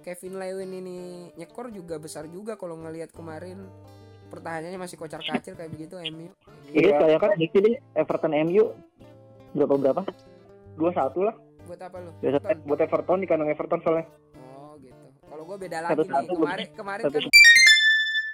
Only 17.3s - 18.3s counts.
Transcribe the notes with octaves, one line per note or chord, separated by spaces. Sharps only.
D7
A#6
C7
A6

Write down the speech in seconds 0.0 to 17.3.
Kevin Lewin ini nyekor juga besar juga kalau ngelihat kemarin pertahanannya masih kocar kacir kayak begitu MU Jadi Iya, saya kan- kan prediksi deh Everton MU berapa berapa? dua satu lah buat apa lu Biasa- Nonton? buat Everton di kandang Everton soalnya Oh gitu. Kalau gue beda lagi nih. Kemarin kemarin kan Satu-satu.